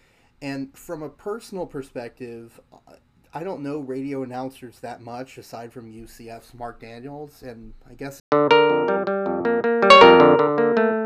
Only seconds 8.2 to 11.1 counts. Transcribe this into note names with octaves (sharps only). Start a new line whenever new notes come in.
D3
D3 A#4
F2
G3
G3
F2
A#3
A#3
G3
C#5
F2 A#4
D3
D3
A#3
A3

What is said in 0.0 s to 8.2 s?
and from a personal perspective uh, i don't know radio announcers that much aside from ucf's marc daniels and i guess